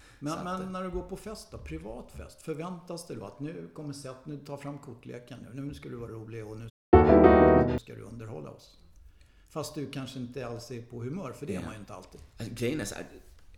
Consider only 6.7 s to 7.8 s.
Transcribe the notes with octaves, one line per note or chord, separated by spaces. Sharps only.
D#2 F#4 A4
D#3 G3 B3 E4 G4
D#2 D#4 F#4
D#3 G3 B3
B2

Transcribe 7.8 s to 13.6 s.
ska du underhålla oss? Fast du kanske inte alls är på humör, för det är man ju inte alltid. Alltså, grejen är så här,